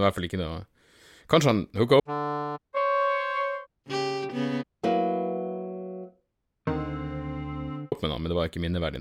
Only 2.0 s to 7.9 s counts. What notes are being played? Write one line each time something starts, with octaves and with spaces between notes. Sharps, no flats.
D3
C5 C#5
C#3 G4
C#3 B3
F#3 A#3 E4 B4
D2 D3 D#3 C4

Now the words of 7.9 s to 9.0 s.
opp med noen, men det var ikke minneverdig